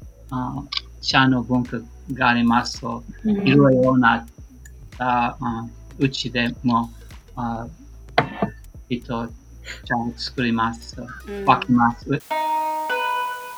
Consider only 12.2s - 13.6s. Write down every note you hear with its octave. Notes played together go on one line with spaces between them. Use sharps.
D#4
B4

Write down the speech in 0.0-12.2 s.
あ茶の文化があります。そううんいろいろな、ああうちでも、あ人、茶を作ります。うん分けます。